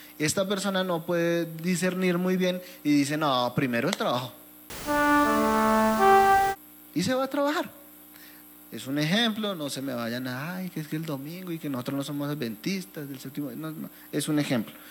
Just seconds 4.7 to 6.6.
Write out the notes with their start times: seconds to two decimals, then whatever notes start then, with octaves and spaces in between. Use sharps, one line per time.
4.88 D4
5.26 A3
6.00 G4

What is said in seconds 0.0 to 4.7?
Esta persona no puede discernir muy bien y dice, no, primero el trabajo